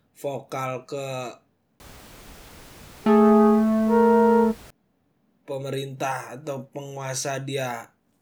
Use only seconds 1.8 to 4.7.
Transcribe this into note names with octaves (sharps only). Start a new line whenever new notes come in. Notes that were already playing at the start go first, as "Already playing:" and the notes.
A3 G#4
A#4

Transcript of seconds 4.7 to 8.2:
pemerintah atau penguasa dia